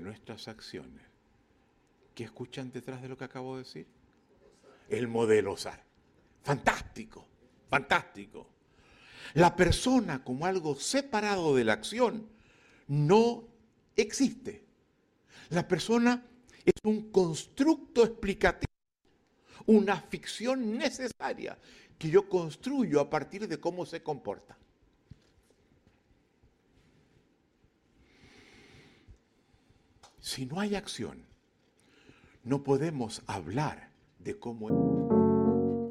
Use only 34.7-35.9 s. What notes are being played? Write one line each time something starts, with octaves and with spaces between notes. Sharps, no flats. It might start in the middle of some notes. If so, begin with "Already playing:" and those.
Already playing: F2 C#3 E3 G3 A#3
F#2 C#3 F#3 A3
A#3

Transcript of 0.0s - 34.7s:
nuestras acciones. ¿Qué escuchan detrás de lo que acabo de decir? El modelo SAR. Fantástico, fantástico. La persona como algo separado de la acción no existe. La persona es un constructo explicativo, una ficción necesaria que yo construyo a partir de cómo se comporta. Si no hay acción, no podemos hablar de cómo